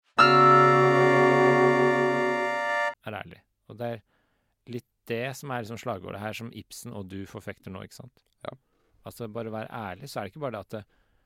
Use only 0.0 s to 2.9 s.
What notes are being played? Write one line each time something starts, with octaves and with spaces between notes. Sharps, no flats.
C#3 B3 F#4 D5 F5 A#5 E6 F6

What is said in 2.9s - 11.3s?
er ærlig. Og det er det som er liksom slagordet her, som Ibsen og du forfekter nå, ikke sant. Ja. Altså, bare være ærlig, så er det ikke bare det at det,